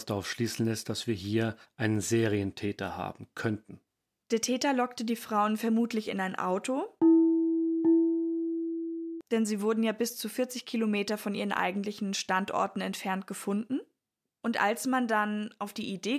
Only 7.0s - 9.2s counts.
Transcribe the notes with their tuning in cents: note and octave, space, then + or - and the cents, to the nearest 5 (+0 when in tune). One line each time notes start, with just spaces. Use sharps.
E4 -10
E4 +5